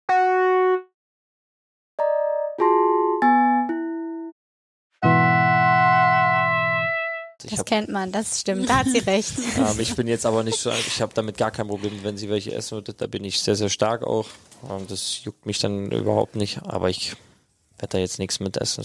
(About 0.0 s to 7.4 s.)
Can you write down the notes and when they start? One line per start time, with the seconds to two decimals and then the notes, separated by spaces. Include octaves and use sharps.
0.09 F#4
1.99 D5 D#5 A#5
2.58 F4 F#4 G#4 A5 C6 A#6
3.22 B3 G#5 A6
3.69 E4
5.03 G#2 B2 E3 E5 F#5 C6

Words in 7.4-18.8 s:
Ich Das hab, kennt man, das stimmt, da hat sie recht. ähm, ich bin jetzt aber nicht so, ich habe damit gar kein Problem, wenn sie welche essen würde. Da bin ich sehr, sehr stark auch. Ähm, das juckt mich dann überhaupt nicht. Aber ich werde da jetzt nichts mit essen.